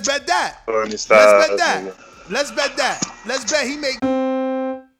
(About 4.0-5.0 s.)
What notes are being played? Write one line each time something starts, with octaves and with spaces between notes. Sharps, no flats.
C4